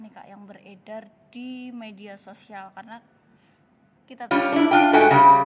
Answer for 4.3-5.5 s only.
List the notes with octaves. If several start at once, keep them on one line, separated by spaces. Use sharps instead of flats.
G3 C#4 F4
D4 E4
D4 F4 G5
G#2 A3 F#4 G5 G#5
C#3 G3